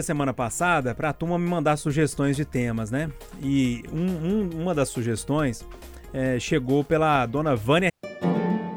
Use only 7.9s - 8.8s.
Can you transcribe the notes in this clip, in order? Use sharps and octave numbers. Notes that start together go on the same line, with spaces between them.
D5
D3 D#3 F3 C4 B4 C#5
A3 G#4 A4
A3